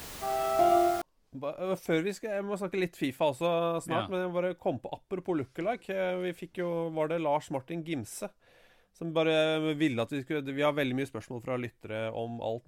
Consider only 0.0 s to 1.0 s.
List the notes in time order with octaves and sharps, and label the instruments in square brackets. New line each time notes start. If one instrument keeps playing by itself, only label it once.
[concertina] G4 [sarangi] E5
[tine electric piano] F4 [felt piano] F5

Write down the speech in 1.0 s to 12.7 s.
Øh, Før vi skal, Jeg må snakke litt Fifa også snart, Ja. men jeg bare kom på apropos lookalike. eh, Vi fikk jo Var det Lars Martin Gimse? Som bare ville at vi skulle Vi har veldig mye spørsmål fra lyttere om alt